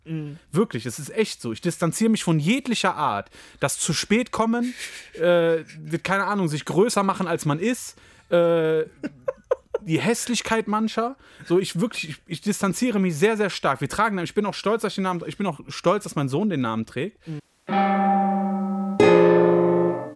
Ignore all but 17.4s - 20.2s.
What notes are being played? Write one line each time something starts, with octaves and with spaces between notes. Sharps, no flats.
F#3 G3 G5
B2 F3 D4 G#4 A4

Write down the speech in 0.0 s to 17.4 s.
Mhm. Wirklich, es ist echt so. Ich distanziere mich von jeglicher Art. Das zu spät kommen, äh, keine Ahnung, sich größer machen, als man ist, äh, die Hässlichkeit mancher. So, ich wirklich, ich, ich distanziere mich sehr, sehr stark. Wir tragen, ich bin auch stolz, dass ich den Namen, ich bin auch stolz, dass mein Sohn den Namen trägt.